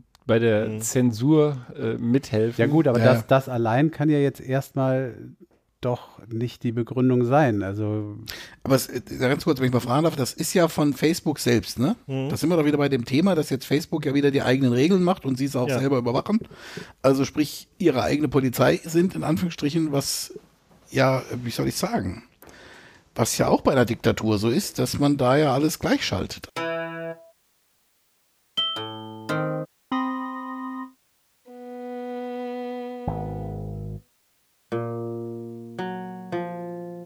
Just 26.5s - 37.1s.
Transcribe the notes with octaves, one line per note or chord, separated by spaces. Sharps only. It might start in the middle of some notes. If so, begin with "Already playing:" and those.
E3
E5 G7
A2
D#3 C4
C4 B5 C6 D#6 A#6
B3
G#1
A#2
F#3
F3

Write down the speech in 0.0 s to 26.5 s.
bei der Mhm. Zensur äh, mithelfen. Ja gut, aber Ja, ja. das, das allein kann ja jetzt erstmal doch nicht die Begründung sein. Also Aber es, äh, ganz kurz, wenn ich mal fragen darf, das ist ja von Facebook selbst, ne? Mhm. Da sind wir doch wieder bei dem Thema, dass jetzt Facebook ja wieder die eigenen Regeln macht und sie es auch Ja. selber überwachen. Also sprich, ihre eigene Polizei sind, in Anführungsstrichen, was, ja, wie soll ich sagen, was ja auch bei einer Diktatur so ist, dass man da ja alles gleichschaltet.